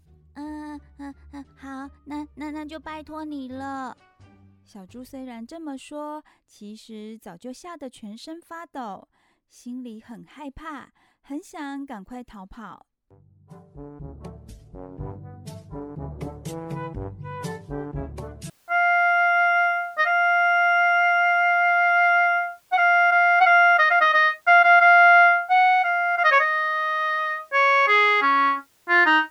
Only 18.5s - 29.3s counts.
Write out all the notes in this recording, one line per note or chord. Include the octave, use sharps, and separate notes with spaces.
F5
D#5
F5
F#5
F5
F5
F#5
F5
D#5
F5
D#5
D#5
F5
F5
F5
F#5
F5
F5
D#5
C#5
D#5
C#5
G#4
C#4
F4
D#4